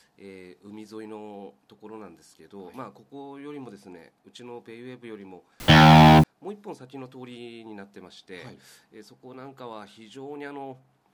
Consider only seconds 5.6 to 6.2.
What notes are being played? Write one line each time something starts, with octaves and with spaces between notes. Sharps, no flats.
D#2